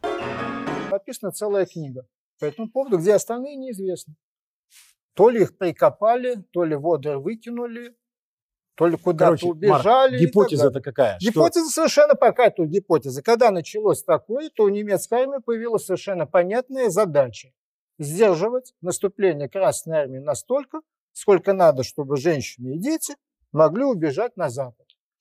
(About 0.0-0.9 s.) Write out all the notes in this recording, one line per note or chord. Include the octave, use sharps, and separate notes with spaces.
F4 G4 C#5 E5
F#1 B2 F#3 G#3 E7 F7
A#3 C#4 D#6 G#6
D3 F#3 G#3 C4 D#4 E4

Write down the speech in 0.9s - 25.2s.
Написана целая книга по этому поводу, где остальные неизвестно. То ли их прикопали, то ли воды выкинули, то ли куда-то убежали. Марк, гипотеза-то какая? Гипотеза что? совершенно какая тут гипотеза. Когда началось такое, то у немецкой армии появилась совершенно понятная задача. Сдерживать наступление Красной армии настолько, сколько надо, чтобы женщины и дети могли убежать на запад.